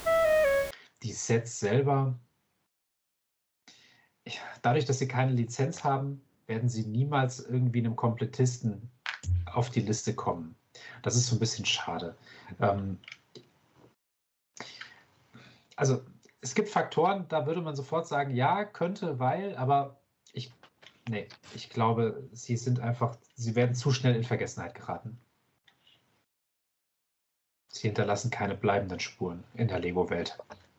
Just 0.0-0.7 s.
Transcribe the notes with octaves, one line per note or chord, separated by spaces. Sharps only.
E5
D#5
C#5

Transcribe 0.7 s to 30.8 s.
Die Sets selber, dadurch, dass sie keine Lizenz haben, werden sie niemals irgendwie einem Komplettisten auf die Liste kommen. Das ist so ein bisschen schade. Ähm, also es gibt Faktoren, da würde man sofort sagen, ja, könnte, weil, aber ich, nee, ich glaube, sie sind einfach, sie werden zu schnell in Vergessenheit geraten. Sie hinterlassen keine bleibenden Spuren in der Lego-Welt.